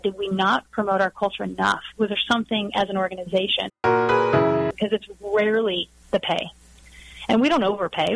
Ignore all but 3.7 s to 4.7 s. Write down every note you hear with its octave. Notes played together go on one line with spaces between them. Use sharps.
A#2 F#4 A#4
G#4 B4
F#2 C#3 E3 E4 G#4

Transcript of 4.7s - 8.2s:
Because it's rarely the pay. And we don't overpay.